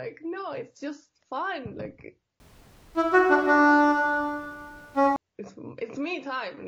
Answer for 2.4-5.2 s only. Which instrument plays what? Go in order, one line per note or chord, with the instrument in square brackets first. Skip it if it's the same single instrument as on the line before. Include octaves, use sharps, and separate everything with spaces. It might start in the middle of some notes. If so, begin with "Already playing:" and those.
[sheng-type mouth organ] E4
F#4
D4
D4
C#4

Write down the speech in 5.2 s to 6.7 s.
it's it's me time.